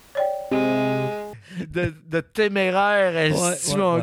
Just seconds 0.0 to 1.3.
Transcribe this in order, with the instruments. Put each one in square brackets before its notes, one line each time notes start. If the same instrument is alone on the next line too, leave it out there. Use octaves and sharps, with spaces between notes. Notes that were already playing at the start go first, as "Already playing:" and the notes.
[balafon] C#5 D5 G5
[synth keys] C3 [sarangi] G#3